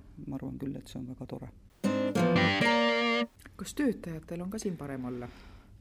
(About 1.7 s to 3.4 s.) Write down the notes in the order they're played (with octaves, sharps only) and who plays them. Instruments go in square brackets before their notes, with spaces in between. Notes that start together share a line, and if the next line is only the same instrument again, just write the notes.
[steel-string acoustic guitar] G#2 C4 D4
E2 F3 A#3
[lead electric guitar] D4 G4
[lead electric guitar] A#3 [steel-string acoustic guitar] D5 A#5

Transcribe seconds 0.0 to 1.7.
ma arvan küll, et see on väga tore.